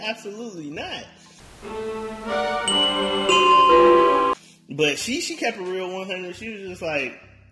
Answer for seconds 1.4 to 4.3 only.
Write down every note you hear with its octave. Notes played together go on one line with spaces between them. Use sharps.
A3
A#4 D5 F#5
G3 D4 C5 F#7
F#4 C6 D#7 F7
C#4 E4 F4 G4 B4